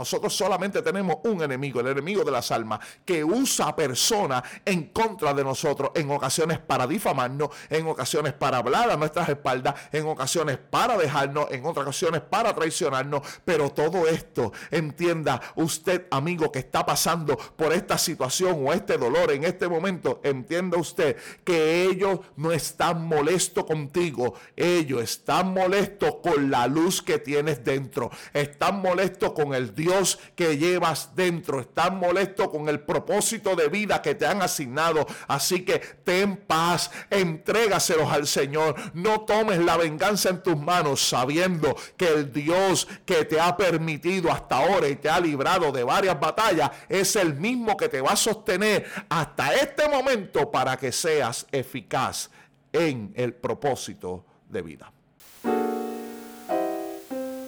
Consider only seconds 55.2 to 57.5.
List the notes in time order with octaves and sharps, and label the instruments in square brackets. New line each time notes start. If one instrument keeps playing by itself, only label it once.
[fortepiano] A#3 D4 F#4 G#4 A4
E4 G4 C5 D#5 E5 F#5
C4